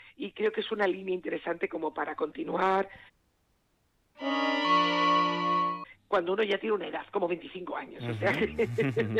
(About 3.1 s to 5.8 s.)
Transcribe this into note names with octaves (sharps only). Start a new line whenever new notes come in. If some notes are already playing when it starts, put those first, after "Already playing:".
C#4 D4 A#4 D#5 B5
F3 C#6